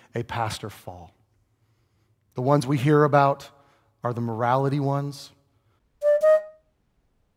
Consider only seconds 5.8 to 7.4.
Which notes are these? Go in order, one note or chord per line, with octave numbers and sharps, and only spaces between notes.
D5
D#5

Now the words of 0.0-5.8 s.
a pastor fall. The ones we hear about are the morality ones.